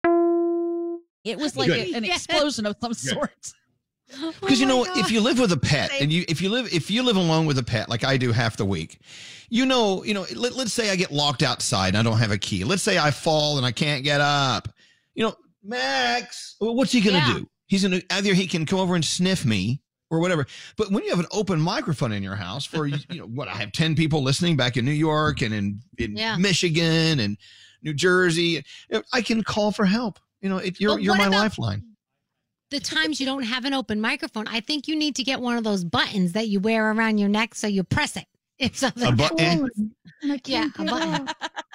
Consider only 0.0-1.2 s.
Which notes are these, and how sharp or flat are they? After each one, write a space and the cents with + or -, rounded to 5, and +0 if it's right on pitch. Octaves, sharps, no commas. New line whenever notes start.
F4 -40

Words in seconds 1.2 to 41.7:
It was like a- an Yeah. explosion of some sort. Oh because you Oh know, my if you live with a pet and you, if you live, if you live alone with a pet, like I do half the week, you know, you know, let, let's say I get locked outside and I don't have a key. Let's say I fall and I can't get up. You know, Max, what's he going to Yeah. do? He's going to either he can come over and sniff me or whatever. But when you have an open microphone in your house for, you know, what I have 10 people listening back in New York and in, in Yeah. Michigan and New Jersey, I can call for help. You know, it, you're, you're my lifeline. the times you don't have an open microphone, I think you need to get one of those buttons that you wear around your neck so you press it. If something A button? Yeah, a button.